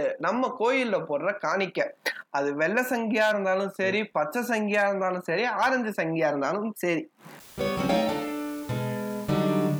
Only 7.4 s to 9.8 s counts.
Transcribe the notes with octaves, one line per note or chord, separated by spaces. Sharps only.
G3 B3 C#5
F#3 C4 C#4
A3 D#4 C#5 F5 G5
D4 A4
B2 G#3
D3 F#3 G3 D4 D#4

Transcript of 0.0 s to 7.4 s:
நம்ம கோயில்ல போடுற காணிக்கை. அது வெள்ளை சங்கியா இருந்தாலும் சரி பச்சை சங்கியா இருந்தாலும் சரி ஆரஞ்சு சங்கியா இருந்தாலும் சரி.